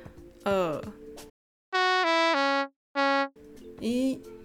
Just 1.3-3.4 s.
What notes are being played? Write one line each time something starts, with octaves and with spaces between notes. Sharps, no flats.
F#4
E4
C#4
C#4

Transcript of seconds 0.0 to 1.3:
二、